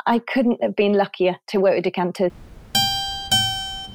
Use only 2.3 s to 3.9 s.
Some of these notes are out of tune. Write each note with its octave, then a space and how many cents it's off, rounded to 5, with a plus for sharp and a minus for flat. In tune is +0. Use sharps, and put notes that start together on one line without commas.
G5 +10
G5 -25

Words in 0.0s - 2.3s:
I couldn't have been luckier to work with Decanter